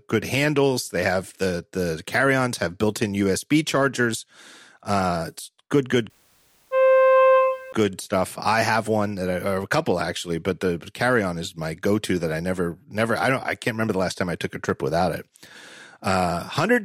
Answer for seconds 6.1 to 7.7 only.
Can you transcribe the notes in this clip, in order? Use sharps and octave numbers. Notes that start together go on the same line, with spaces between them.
C5